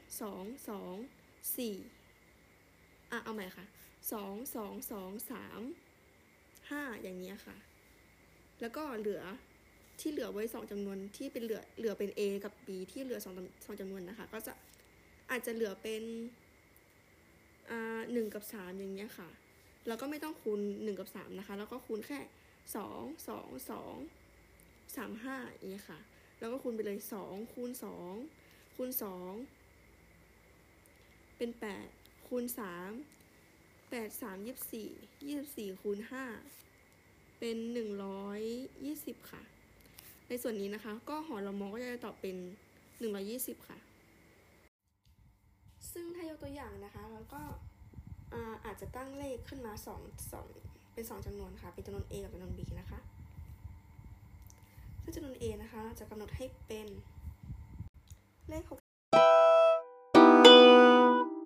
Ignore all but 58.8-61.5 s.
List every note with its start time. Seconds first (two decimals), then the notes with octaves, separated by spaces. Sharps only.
59.13 B4 E5 G5
60.15 B3 D#4 E4 G4
60.45 B4